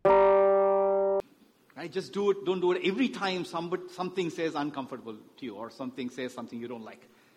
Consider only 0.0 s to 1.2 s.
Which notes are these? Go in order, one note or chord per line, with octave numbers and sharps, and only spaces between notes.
G3 A#5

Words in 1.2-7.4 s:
Right? Just do it, don't do it every time somebody, something says uncomfortable to you or something says something you don't like.